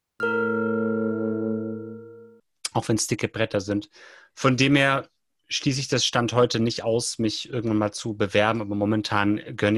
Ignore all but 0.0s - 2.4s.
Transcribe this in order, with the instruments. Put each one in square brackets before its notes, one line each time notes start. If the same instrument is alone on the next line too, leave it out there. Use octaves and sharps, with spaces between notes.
[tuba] A2 [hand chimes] A#4 F6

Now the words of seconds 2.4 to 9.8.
auch wenn es dicke Bretter sind. Von dem her schließe ich das Stand heute nicht aus, mich irgendwann mal zu bewerben, aber momentan gönne